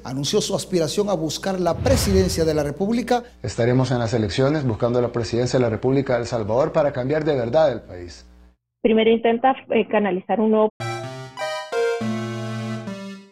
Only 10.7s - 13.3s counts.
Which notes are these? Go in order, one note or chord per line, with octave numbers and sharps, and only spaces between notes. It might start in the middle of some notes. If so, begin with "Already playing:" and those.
A#2 E5 G5
C3
D#5 G5 B5
A#4 C5 F5
A#2 A3
G3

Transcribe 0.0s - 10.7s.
anunció su aspiración a buscar la presidencia de la República. Estaremos en las elecciones buscando la presidencia de la República de El Salvador para cambiar de verdad el país. Primero intenta eh, canalizar un nuevo